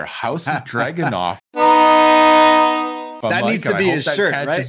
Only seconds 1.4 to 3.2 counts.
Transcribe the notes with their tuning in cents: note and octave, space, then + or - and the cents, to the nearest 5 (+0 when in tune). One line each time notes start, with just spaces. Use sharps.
B3 +5 D#4 +0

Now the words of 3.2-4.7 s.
that like needs to be his shirt, right?